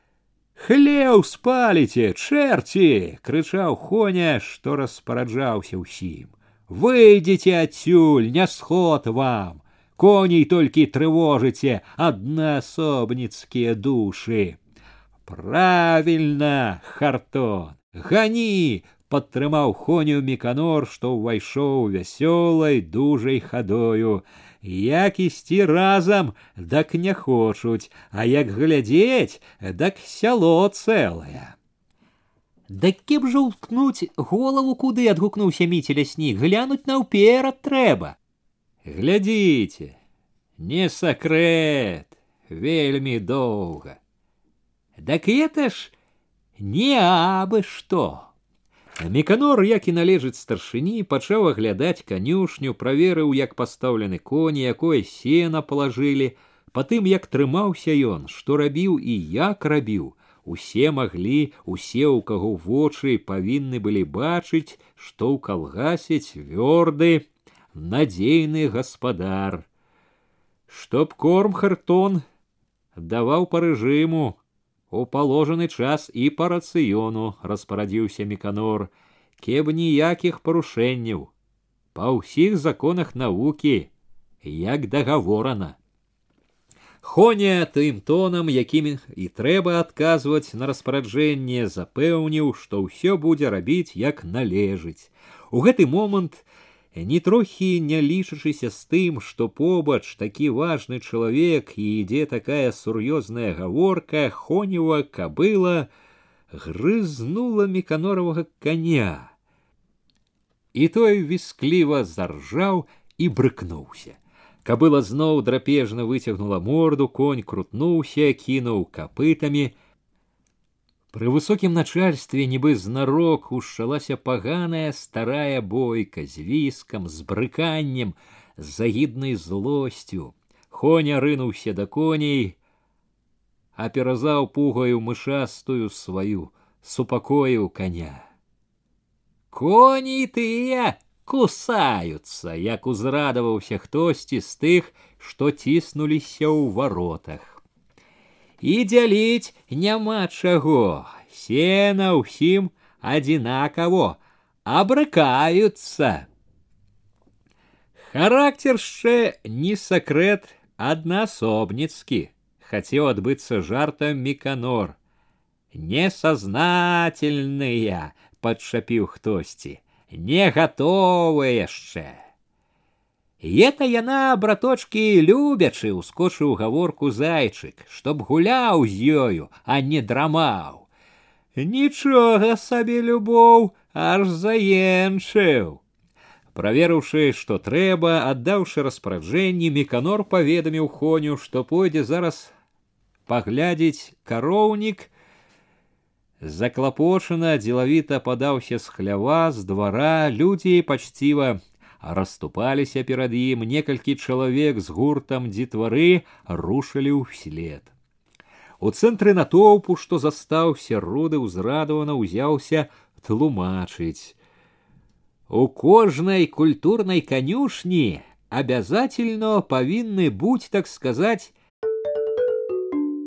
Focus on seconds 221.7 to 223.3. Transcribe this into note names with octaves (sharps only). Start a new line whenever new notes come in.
A4
D5
A4
A4
B4
A4
F#4
D4